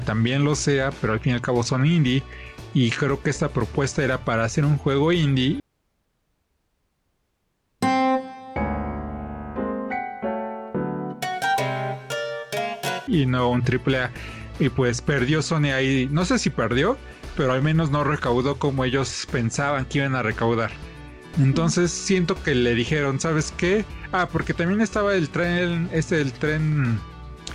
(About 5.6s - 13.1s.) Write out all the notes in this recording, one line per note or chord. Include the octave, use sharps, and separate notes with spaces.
C4
G#1 D2 B3 C#5 G#5 C#7
G#3 A#3 C4
F#5 G5 B6 C#7
A3 F#4 C#5 F5 G5 A5
D3 F#3 A3 B3
F#4
A#4 G5
C3 G3 G#3
A#4 D5
G#3 A#3
F#3 A#3 D#4 B4